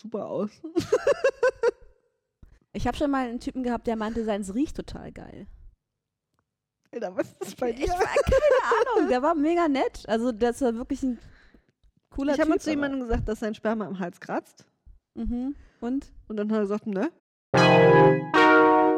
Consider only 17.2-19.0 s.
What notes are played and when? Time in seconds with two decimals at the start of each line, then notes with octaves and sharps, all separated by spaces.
17.54 C3 D#3 F3 G#5 B5
18.34 D#4 F#4 A#4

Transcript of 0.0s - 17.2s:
super aus? Ich habe schon mal einen Typen gehabt, der meinte, seins riecht total geil. Alter, was ist das bei dir? Ich war keine Ahnung, der war mega nett. Also das war wirklich ein cooler Ich habe mal Typ. zu jemandem gesagt, dass sein Sperma am Hals kratzt. Mhm. Und? Und dann hat er gesagt, ne?